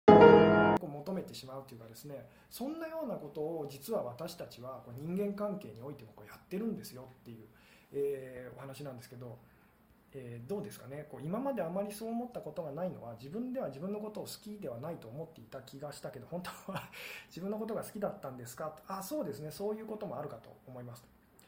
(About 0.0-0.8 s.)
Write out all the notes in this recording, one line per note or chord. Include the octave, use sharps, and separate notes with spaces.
A#1 G#2 E3 G#4
A#4
G#4